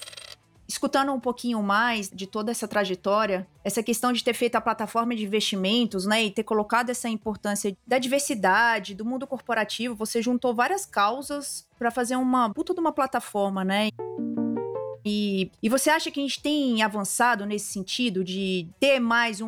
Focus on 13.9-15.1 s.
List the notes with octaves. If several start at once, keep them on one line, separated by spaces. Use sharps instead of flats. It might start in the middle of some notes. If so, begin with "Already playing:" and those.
Already playing: A#2
F#4 A4
A#3 D4
A#2 A#3 D4
G4 A#4
A4 C5